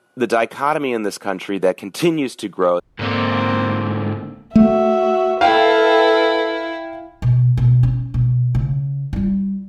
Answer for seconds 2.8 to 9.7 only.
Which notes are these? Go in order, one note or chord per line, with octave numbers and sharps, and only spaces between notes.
G#2 D3 A#3 C4
A3 F#4 E5
E4 A4 B4 F5 G5
B2
B2
C#4
B2
C#3
G3 F4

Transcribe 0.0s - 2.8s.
the dichotomy in this country that continues to grow.